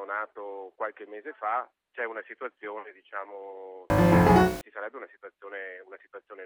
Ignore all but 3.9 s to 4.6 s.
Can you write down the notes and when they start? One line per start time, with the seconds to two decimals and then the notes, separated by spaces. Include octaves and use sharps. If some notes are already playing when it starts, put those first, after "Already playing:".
Already playing: G#1
3.98 F3
4.12 F1
4.26 B1 G#4
4.36 F#4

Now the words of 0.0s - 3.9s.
nato qualche mese fa c'è una situazione, diciamo,